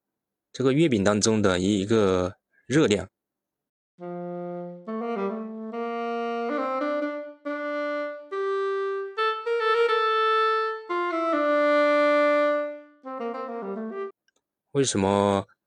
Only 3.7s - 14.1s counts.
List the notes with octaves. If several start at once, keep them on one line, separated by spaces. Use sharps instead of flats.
F3
A3
A#3
G3
A3
A#3
D4
C4
D4
D4
D4
G4
A4
A#4
A4
A#4
A4
F4
E4
D4
C4
A#3
C4
A#3
G3
A3
G4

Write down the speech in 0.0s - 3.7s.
这个月饼当中的一一个热量。